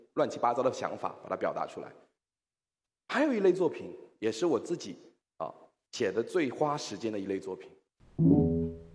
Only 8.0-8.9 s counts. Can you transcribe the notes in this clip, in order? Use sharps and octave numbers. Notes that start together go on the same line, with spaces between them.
E3
F#2
D3
E2